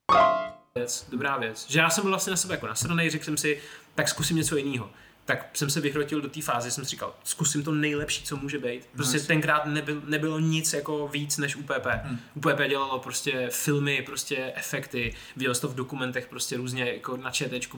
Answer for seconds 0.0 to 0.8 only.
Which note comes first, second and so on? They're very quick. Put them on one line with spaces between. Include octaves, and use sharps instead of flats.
C#6 D#6 F5 E5 C6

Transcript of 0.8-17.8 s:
věc, dobrá věc. Že já jsem byl vlastně na sebe jako nasranej, řekl jsem si, tak zkusím něco jiného tak jsem se vyhrotil do té fáze, jsem si říkal, zkusím to nejlepší, co může být. Prostě no, tenkrát nebyl, nebylo nic jako víc než UPP. Hmm. UPP dělalo prostě filmy, prostě efekty, viděl to v dokumentech prostě různě, jako na ČTčku